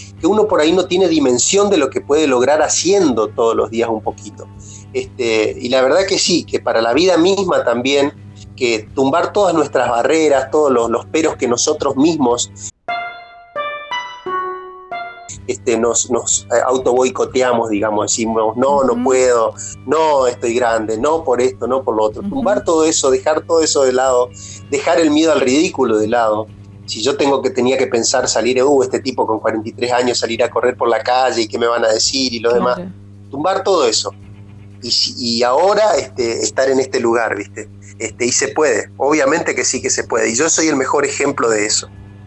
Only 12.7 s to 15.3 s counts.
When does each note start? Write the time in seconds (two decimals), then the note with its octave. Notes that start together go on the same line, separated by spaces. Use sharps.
12.88 F5
13.56 D5
13.91 B5
14.26 F#4
14.92 F5